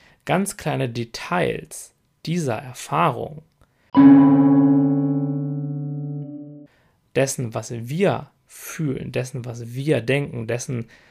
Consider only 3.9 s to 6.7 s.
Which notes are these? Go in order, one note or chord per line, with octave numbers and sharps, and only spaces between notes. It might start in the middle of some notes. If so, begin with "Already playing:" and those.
D3 C4 C#4 C5 B5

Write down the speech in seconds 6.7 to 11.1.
dessen, was wir fühlen, dessen, was wir denken, dessen